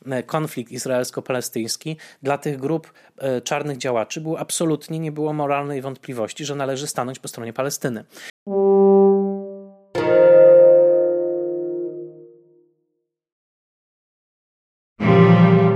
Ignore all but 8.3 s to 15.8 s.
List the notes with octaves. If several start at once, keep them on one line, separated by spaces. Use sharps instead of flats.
G3
D#3 F3
A#2 C#3 E3 F3 G3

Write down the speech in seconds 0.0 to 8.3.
konflikt izraelsko-palestyński dla tych grup e, czarnych działaczy było absolutnie nie było moralnej wątpliwości, że należy stanąć po stronie Palestyny.